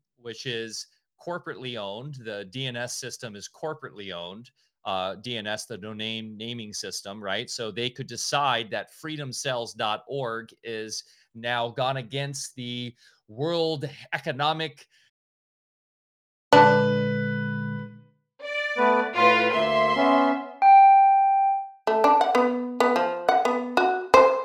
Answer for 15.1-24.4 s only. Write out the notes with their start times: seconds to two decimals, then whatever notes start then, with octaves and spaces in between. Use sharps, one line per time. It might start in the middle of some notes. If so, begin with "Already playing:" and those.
16.53 A#2 D3 G#3 D4 B4
18.44 D5
18.78 A3 B3 B4
19.15 A2 F4 B4
19.52 D2 A#3 E5 C6
19.96 B3 C#4
20.62 G5
21.87 A3
22.04 D4
22.21 F#5
22.35 B3
22.80 B3
22.96 F3
23.29 F#5
23.45 B3
23.77 F#4
24.14 C5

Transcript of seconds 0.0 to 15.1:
which is corporately owned, the DNS system is corporately owned. Uh, DNS, the domain naming system, right? So they could decide that freedomcells.org is now gone against the World Economic